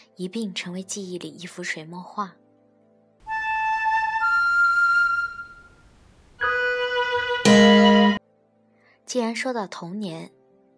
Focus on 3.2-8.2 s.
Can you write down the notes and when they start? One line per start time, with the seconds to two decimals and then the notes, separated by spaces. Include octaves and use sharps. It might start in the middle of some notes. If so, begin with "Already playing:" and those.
3.28 A5
4.21 F6
6.41 B4 D#6 F#6 G#6
7.45 G#3 A#4 D#5 F5 B5